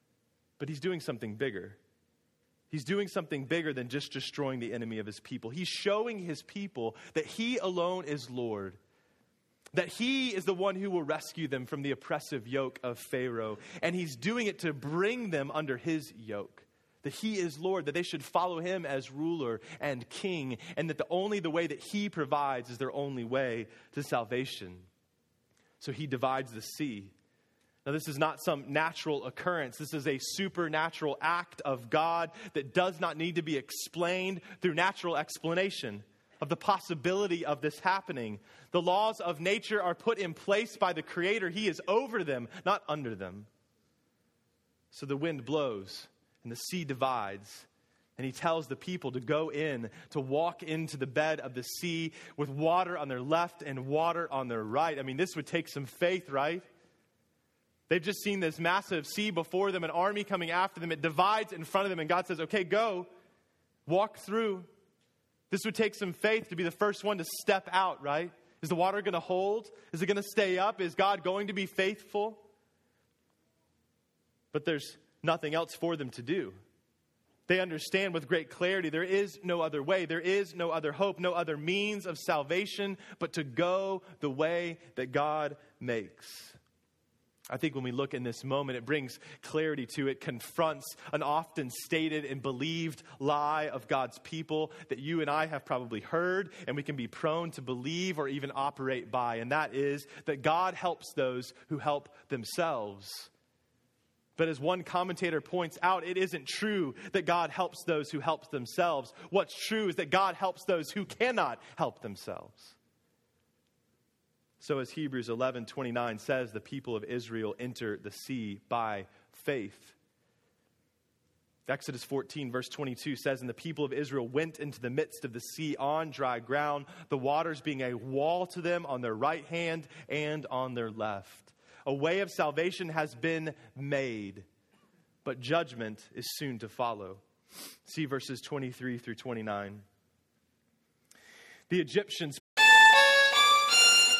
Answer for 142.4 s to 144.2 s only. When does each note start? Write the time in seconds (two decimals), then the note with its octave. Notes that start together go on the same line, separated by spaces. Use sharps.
142.57 A5
142.94 C#5
143.34 D6
143.70 F6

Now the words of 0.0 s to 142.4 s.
But he's doing something bigger. He's doing something bigger than just destroying the enemy of his people. He's showing his people that he alone is Lord, that he is the one who will rescue them from the oppressive yoke of Pharaoh. And he's doing it to bring them under his yoke. That he is Lord, that they should follow him as ruler and king, and that the only the way that he provides is their only way to salvation. So he divides the sea now, this is not some natural occurrence. This is a supernatural act of God that does not need to be explained through natural explanation of the possibility of this happening. The laws of nature are put in place by the Creator. He is over them, not under them. So the wind blows and the sea divides. And he tells the people to go in, to walk into the bed of the sea with water on their left and water on their right. I mean, this would take some faith, right? They've just seen this massive sea before them, an army coming after them. It divides in front of them, and God says, Okay, go, walk through. This would take some faith to be the first one to step out, right? Is the water going to hold? Is it going to stay up? Is God going to be faithful? But there's nothing else for them to do. They understand with great clarity there is no other way, there is no other hope, no other means of salvation but to go the way that God makes. I think when we look in this moment, it brings clarity to it, confronts an often stated and believed lie of God's people that you and I have probably heard and we can be prone to believe or even operate by. And that is that God helps those who help themselves. But as one commentator points out, it isn't true that God helps those who help themselves. What's true is that God helps those who cannot help themselves. So as Hebrews 11:29 says, the people of Israel enter the sea by faith. Exodus 14, verse 22 says, And the people of Israel went into the midst of the sea on dry ground, the waters being a wall to them on their right hand and on their left. A way of salvation has been made, but judgment is soon to follow. See verses 23 through 29. The Egyptians